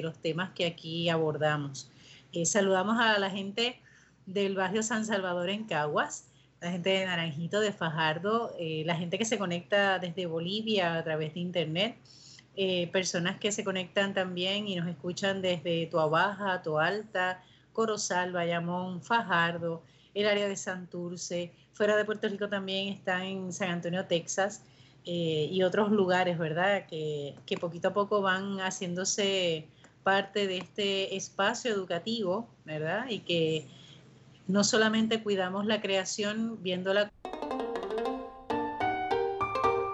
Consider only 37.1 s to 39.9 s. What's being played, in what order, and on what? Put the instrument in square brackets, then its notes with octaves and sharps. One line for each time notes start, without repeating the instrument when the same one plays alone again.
[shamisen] F#4
D#4
D4
C4
A#3
F#3
G3
A3
A#3
C4
[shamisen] A#3 D4 [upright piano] A5
[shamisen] D#4 G4 [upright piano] F#5
[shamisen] G4 A#4 [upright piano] G5
[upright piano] D6
[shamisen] C5
[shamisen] G4 A#4 [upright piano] D6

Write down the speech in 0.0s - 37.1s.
los temas que aquí abordamos. Eh, saludamos a la gente del barrio San Salvador en Caguas, la gente de Naranjito, de Fajardo, eh, la gente que se conecta desde Bolivia a través de internet, eh, personas que se conectan también y nos escuchan desde Tuabaja, Toalta, Corozal, Bayamón, Fajardo, el área de Santurce, fuera de Puerto Rico también está en San Antonio, Texas, eh, y otros lugares, ¿verdad? Que, que, poquito a poco van haciéndose parte de este espacio educativo, ¿verdad? Y que no solamente cuidamos la creación viéndola